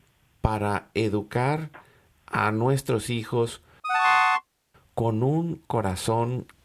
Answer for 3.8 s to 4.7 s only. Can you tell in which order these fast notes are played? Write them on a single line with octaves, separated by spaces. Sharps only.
D#6 F#5 A5 C#6 C6